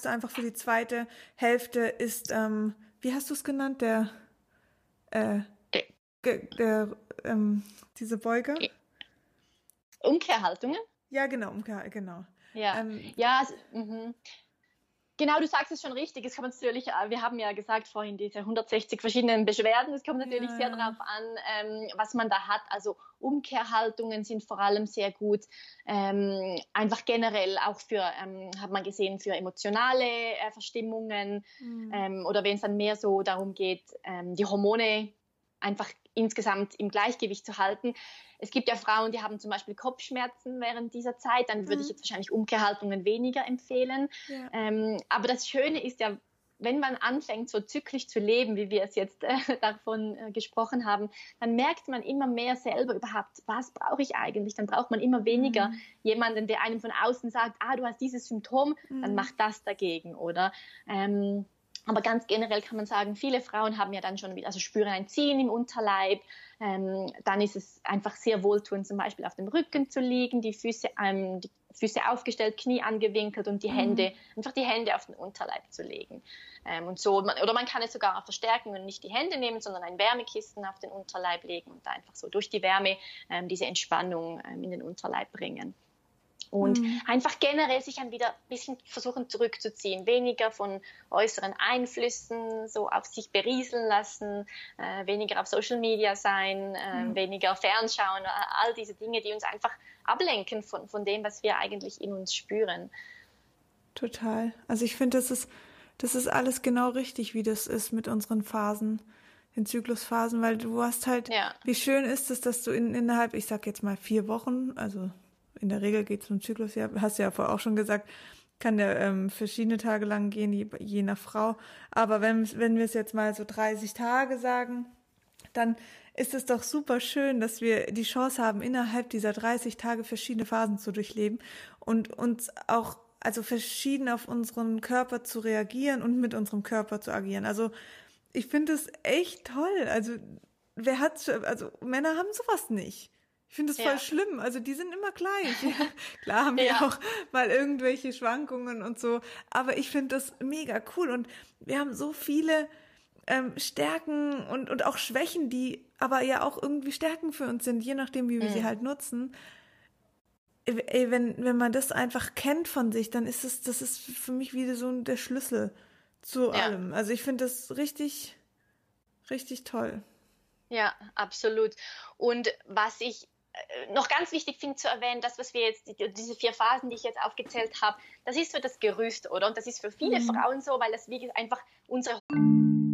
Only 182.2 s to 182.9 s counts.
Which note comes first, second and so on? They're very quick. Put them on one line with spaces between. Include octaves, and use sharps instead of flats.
D4 D#3 A3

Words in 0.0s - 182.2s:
du einfach für die zweite Hälfte ist, ähm, wie hast du es genannt, der, äh, der, ähm, diese Beuge? Umkehrhaltungen? Ja, genau, Umkehr, genau. Ja, ähm, ja, also. Genau, du sagst es schon richtig. Es kommt natürlich, äh, wir haben ja gesagt vorhin diese 160 verschiedenen Beschwerden. Es kommt natürlich ja. sehr darauf an, ähm, was man da hat. Also Umkehrhaltungen sind vor allem sehr gut. Ähm, einfach generell auch für, ähm, hat man gesehen, für emotionale äh, Verstimmungen mhm. ähm, oder wenn es dann mehr so darum geht, ähm, die Hormone einfach insgesamt im Gleichgewicht zu halten. Es gibt ja Frauen, die haben zum Beispiel Kopfschmerzen während dieser Zeit, dann würde mhm. ich jetzt wahrscheinlich Umkehrhaltungen weniger empfehlen. Ja. Ähm, aber das Schöne ist ja, wenn man anfängt, so zyklisch zu leben, wie wir es jetzt äh, davon äh, gesprochen haben, dann merkt man immer mehr selber überhaupt, was brauche ich eigentlich? Dann braucht man immer weniger mhm. jemanden, der einem von außen sagt, ah, du hast dieses Symptom, mhm. dann mach das dagegen, oder? Ähm, aber ganz generell kann man sagen, viele Frauen haben ja dann schon wieder, also spüren ein Ziehen im Unterleib. Ähm, dann ist es einfach sehr wohltuend, zum Beispiel auf dem Rücken zu liegen, die Füße, ähm, die Füße aufgestellt, Knie angewinkelt und die mhm. Hände, einfach die Hände auf den Unterleib zu legen. Ähm, und so, oder man kann es sogar auch verstärken und nicht die Hände nehmen, sondern ein Wärmekissen auf den Unterleib legen und einfach so durch die Wärme ähm, diese Entspannung ähm, in den Unterleib bringen. Und mhm. einfach generell sich dann wieder ein bisschen versuchen zurückzuziehen, weniger von äußeren Einflüssen so auf sich berieseln lassen, äh, weniger auf Social Media sein, äh, mhm. weniger Fernschauen, äh, all diese Dinge, die uns einfach ablenken von, von dem, was wir eigentlich in uns spüren. Total. Also ich finde, das ist, das ist alles genau richtig, wie das ist mit unseren Phasen in Zyklusphasen, weil du hast halt, ja. wie schön ist es, dass du in, innerhalb, ich sag jetzt mal vier Wochen, also in der Regel geht es um Zyklus, ja, hast du ja vorher auch schon gesagt, kann der ähm, verschiedene Tage lang gehen, je, je nach Frau. Aber wenn, wenn wir es jetzt mal so 30 Tage sagen, dann ist es doch super schön, dass wir die Chance haben, innerhalb dieser 30 Tage verschiedene Phasen zu durchleben und uns auch also verschieden auf unseren Körper zu reagieren und mit unserem Körper zu agieren. Also ich finde es echt toll. Also wer hat also Männer haben sowas nicht. Ich finde es voll ja. schlimm. Also die sind immer gleich. Klar haben wir ja. auch mal irgendwelche Schwankungen und so. Aber ich finde das mega cool. Und wir haben so viele ähm, Stärken und, und auch Schwächen, die aber ja auch irgendwie Stärken für uns sind, je nachdem, wie wir mhm. sie halt nutzen. Ey, wenn, wenn man das einfach kennt von sich, dann ist es, das ist für mich wieder so der Schlüssel zu allem. Also ich finde das richtig, richtig toll. Ja, absolut. Und was ich noch ganz wichtig finde zu erwähnen, das, was wir jetzt, diese vier Phasen, die ich jetzt aufgezählt habe, das ist so das Gerüst, oder? Und das ist für viele mhm. Frauen so, weil das wie einfach unsere